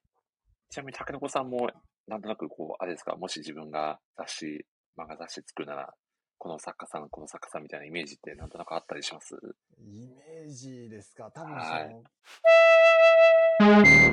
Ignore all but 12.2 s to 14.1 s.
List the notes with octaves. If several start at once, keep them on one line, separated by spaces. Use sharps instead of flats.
E5
G#3
D#1 C7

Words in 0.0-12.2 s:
ちなみに、竹の子さんも、なんとなくこう、あれですか、もし自分が雑誌、漫画雑誌作るなら、この作家さん、この作家さんみたいなイメージってなんとなくあったりします？イメージですか？多分その、はい、